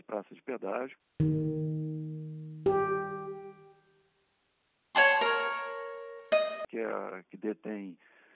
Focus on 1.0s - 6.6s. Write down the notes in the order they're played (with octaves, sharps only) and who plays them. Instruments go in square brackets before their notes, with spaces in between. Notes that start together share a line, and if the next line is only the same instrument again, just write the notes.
[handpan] D#3
G4
[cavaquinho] C#5 F#5 A5 C6
A#4 C#5
D#5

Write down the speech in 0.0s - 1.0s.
de praça de pedágio,